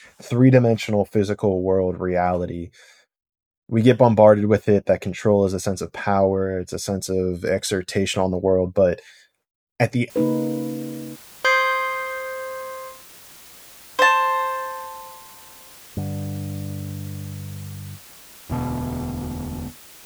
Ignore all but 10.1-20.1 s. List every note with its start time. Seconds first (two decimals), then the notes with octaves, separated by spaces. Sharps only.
10.16 C#3 A#3 D#4 B4
11.44 C5 C6 D#6 G6 G#6 C7
13.99 C5 A5
15.97 G2 D3
18.50 E1 D2 B2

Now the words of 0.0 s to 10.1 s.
three dimensional physical world reality. We get bombarded with it that control is a sense of power, it's a sense of exertion on the world. But at the